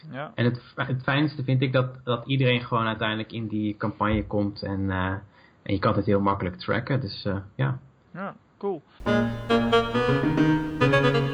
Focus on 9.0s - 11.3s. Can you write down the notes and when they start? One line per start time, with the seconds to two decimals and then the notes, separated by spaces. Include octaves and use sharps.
9.06 A#2 G#3
9.50 A#2 A#3
9.73 A#3
9.94 B2 B3
10.08 C#3
10.23 D#3
10.37 D#3
10.81 C#3 B3
10.93 C#4
11.04 B3
11.14 A#3